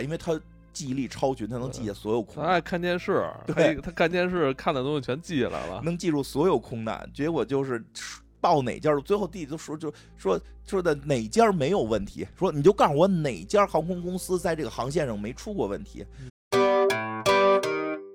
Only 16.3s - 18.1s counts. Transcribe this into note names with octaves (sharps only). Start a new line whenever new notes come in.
G3 B3
A2
G3 B3
D#3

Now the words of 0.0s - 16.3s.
因为他。记忆力超群，他能记下所有空。他爱看电视，对他看电视看的东西全记下来了，能记住所有空难。结果就是报哪家，最后弟弟都说就说说的哪家没有问题，说你就告诉我哪家航空公司在这个航线上没出过问题。